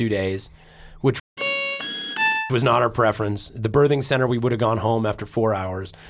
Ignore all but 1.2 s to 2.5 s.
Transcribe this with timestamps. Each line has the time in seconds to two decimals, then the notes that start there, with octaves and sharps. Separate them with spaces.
1.39 C#5
1.83 G#6
2.18 A5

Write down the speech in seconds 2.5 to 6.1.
was not our preference. The birthing center we would have gone home after four hours.